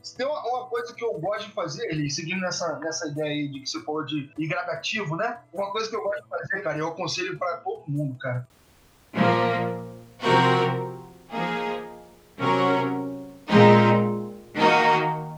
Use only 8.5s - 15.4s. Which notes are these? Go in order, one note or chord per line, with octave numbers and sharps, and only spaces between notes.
A#2 F3 A#3
C3 F3 C4 F#4 A#4
F3 A#3 D#4 G#4
C3 F#3 C#4 F#4 A#4
A#2 G#3 C4 D#4
D#3 A#3 D#4 F#4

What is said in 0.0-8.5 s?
Se tem uma, uma coisa que eu gosto de fazer, ele seguindo nessa, nessa ideia aí de que você falou de ir gradativo, né? Uma coisa que eu gosto de fazer, cara, eu aconselho pra todo mundo, cara.